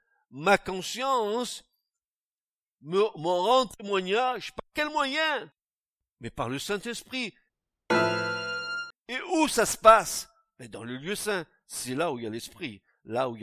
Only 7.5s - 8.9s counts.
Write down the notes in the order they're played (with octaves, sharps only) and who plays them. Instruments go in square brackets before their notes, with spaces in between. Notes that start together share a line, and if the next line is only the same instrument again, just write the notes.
[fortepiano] A2 F3 E5 [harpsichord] B4 [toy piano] A5 [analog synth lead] F6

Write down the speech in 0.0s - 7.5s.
ma conscience m'en rend témoignage, par quel moyen? Mais par le Saint-Esprit.